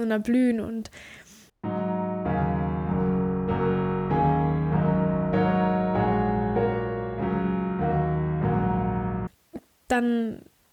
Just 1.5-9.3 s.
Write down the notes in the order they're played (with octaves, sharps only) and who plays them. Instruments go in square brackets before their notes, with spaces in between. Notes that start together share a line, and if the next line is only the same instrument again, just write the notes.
[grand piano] G#2 F#3 D#4
D#2 C#3 F#3 C#4
F#1 F#2 F#3
F#1 F#2 F#3 A#3
D#2 D#3 A#3 C#4 G#4
G#1 F#2 F#3 D#4
G#2 F#3 D#4 A#4 C#5
A#1 G#2 G#3 F#4 C#5
A#2 A#3 F#4 A#4 C#5
C#2 C#3 F#3
D#2 D#3 A#3 F#4
A#1 G#2 F#3 A#3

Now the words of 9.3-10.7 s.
dann